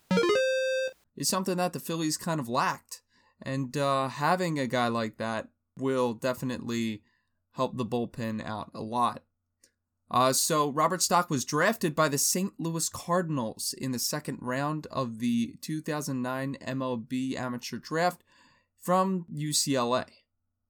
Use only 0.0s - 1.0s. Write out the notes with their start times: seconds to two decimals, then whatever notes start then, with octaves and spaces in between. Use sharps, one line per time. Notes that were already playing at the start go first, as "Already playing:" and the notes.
0.11 F#3
0.17 A#4
0.23 F4
0.29 G#4
0.35 C5